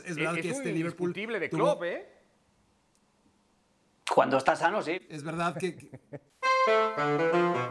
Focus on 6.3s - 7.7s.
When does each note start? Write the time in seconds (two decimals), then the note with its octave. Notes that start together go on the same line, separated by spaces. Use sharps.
6.43 C5
6.68 A3
6.98 D3
7.18 E3
7.33 F3
7.55 B2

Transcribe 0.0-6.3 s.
Es verdad que este Liverpool. de club, ¿eh? Cuando está sano, sí. Es verdad que